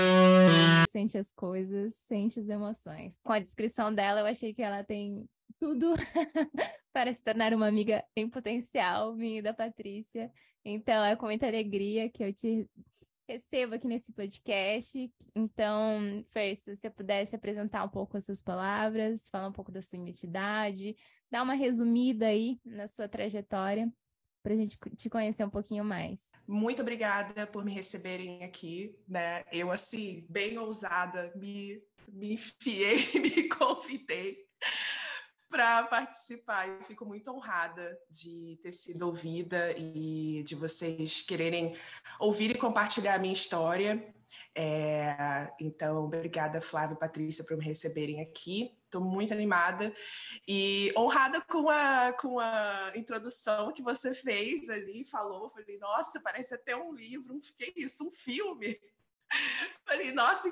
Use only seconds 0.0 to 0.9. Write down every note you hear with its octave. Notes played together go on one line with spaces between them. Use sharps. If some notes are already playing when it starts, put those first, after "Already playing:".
Already playing: F#3
E3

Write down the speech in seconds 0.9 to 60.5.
sente as coisas, sente as emoções. Com a descrição dela, eu achei que ela tem tudo para se tornar uma amiga em potencial, minha e da Patrícia. Então, é com muita alegria que eu te recebo aqui nesse podcast. Então, Fer, se você pudesse apresentar um pouco as suas palavras, falar um pouco da sua identidade, dar uma resumida aí na sua trajetória para a gente te conhecer um pouquinho mais. Muito obrigada por me receberem aqui, né? Eu, assim, bem ousada, me, me enfiei, me convidei para participar. Eu fico muito honrada de ter sido ouvida e de vocês quererem ouvir e compartilhar a minha história. É, então, obrigada, Flávia e Patrícia, por me receberem aqui. Estou muito animada e honrada com a, com a introdução que você fez ali, falou. Falei, nossa, parece até um livro, um, que isso, um filme. Falei, nossa,